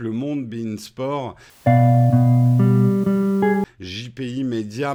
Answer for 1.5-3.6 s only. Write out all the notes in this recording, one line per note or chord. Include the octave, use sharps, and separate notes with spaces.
B2 D5 F5
B2
G3
G3
G#4